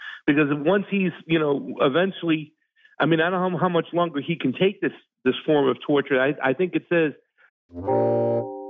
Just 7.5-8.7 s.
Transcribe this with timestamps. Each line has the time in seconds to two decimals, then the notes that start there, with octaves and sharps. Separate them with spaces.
7.72 F2
7.79 G2
7.87 A#2 D4 G4 C5 G5 A#5